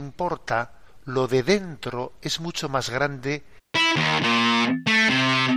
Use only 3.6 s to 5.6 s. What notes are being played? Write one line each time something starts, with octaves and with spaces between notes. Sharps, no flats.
E4
D#2
A#2
A3
C3